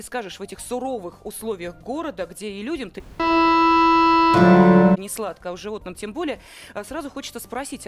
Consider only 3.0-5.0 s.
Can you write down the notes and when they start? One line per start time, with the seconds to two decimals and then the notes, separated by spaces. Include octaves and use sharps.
3.20 E4
4.34 D3 F#3 G3 F4